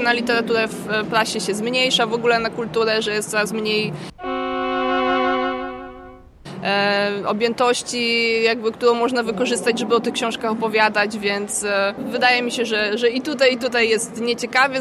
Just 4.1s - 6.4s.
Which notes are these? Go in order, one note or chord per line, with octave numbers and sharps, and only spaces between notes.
C4 F#4